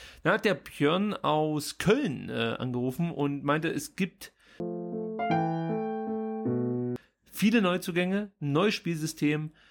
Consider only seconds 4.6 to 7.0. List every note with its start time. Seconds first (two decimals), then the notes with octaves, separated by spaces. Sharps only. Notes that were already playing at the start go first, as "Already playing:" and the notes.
Already playing: F3 A3
4.92 A3
5.19 F5
5.30 E3 G5
5.69 A3
6.07 A3
6.45 B2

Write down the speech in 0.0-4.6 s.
Dann hat der Björn aus Köln äh, angerufen und meinte, es gibt